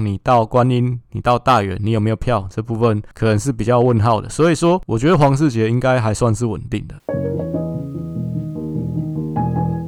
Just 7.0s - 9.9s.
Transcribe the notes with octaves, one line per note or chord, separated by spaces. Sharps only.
F#1 C#5
A#4
E2
C#5
E2 D#5
C#3
E2
E1
D#3
D#2
E1
D#3
D#2
E1 G#5
E2 G#5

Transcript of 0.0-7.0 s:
你到观音，你到大园。你有没有票？这部分可能是比较问号的，所以说我觉得黄世杰应该还算是稳定的。